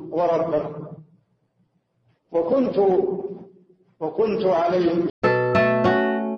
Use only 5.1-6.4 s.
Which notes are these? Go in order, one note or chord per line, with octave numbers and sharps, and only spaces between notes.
B2 A4
A3 A4
C#4 F#4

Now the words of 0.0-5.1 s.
وربكم. وكنت وكنت عليهم